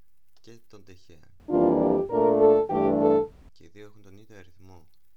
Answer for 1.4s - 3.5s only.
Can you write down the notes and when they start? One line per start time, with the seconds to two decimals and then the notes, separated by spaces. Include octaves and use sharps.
1.50 F2 E3 G3 A#3 D4 F4
1.80 G4
2.10 A#2 A3 D4 A#4
2.40 A4
2.70 G2 E3 A3 D4 G4
3.00 A4